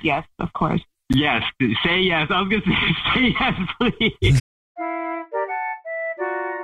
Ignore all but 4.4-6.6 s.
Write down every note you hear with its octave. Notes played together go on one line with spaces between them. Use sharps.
E4 F5
G4 A#4 D5
F#5 A5
E5
F4 F#4 D5 A#5